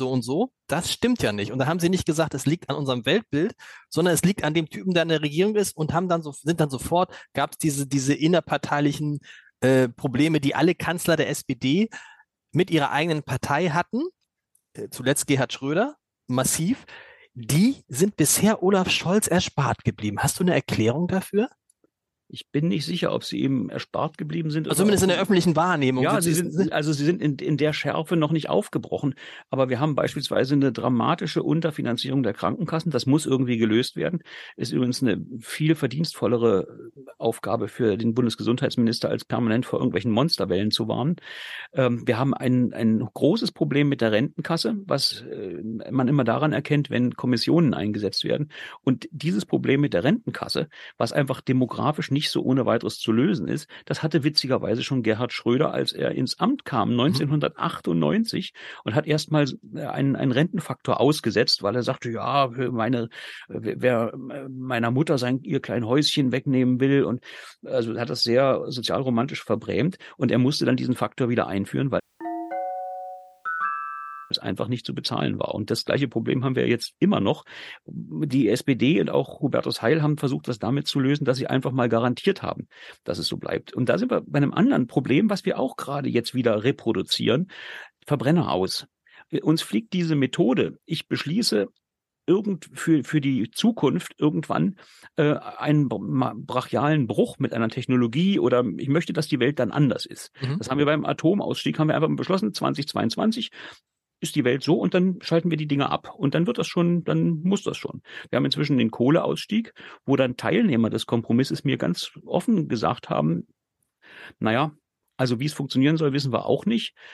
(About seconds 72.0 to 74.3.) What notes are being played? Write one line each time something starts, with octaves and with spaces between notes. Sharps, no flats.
E4 F5
C#5 F#5
E6 F#6
D6 E6 G6 G#6 E7